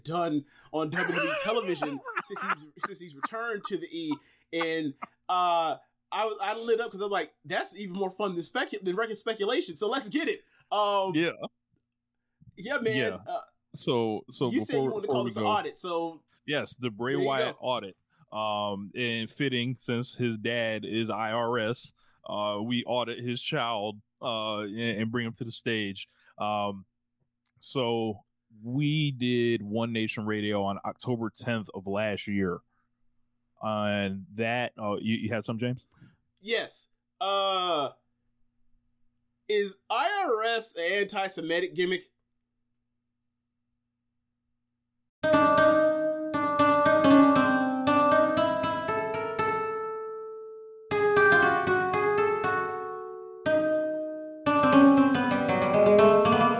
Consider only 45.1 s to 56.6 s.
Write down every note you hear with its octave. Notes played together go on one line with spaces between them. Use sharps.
D#4
D4
D#4
D4
D4
D#4
C#4
D4
C4
D4
D#4
E4
E4
A4
A#4
A4
G#4
G4
F4
F#4
F#4
G#4
A4
F#4
D#4
D4
C4
C#4
C4
B3
G3
F#3
G3
G#3
G#3
A3
A#3
B3
A#3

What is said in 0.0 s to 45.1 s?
done on WWE television since he's since he's returned to the E." And uh, I was I lit up because I was like, "That's even more fun than specu- than record speculation." So let's get it. Um, Yeah. yeah, man. Yeah. Uh, So so you before, said you want to call we this an audit, so yes, the Bray Wyatt go. audit. Um, and fitting since his dad is IRS, uh, we audit his child uh and, and bring him to the stage. Um, so we did One Nation Radio on October 10th of last year. And that, uh, you, you had some, James? Yes. Uh is IRS an anti-Semitic gimmick?